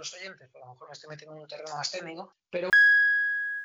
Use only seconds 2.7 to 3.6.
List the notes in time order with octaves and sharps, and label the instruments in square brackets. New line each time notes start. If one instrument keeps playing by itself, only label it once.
[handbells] G#6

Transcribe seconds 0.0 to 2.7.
los oyentes, porque a lo mejor me estoy metiendo en un terreno más técnico, pero